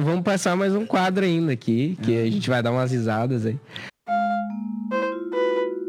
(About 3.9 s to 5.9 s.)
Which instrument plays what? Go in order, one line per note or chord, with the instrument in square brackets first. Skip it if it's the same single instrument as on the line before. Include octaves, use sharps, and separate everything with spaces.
[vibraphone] G#3 [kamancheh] F5
[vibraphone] A#3
[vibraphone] E4 [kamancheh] C5
[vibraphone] F4
[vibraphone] F#4 [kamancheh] B4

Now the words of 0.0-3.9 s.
vamos passar mais um quadro ainda aqui, que a gente vai dar umas risadas aí.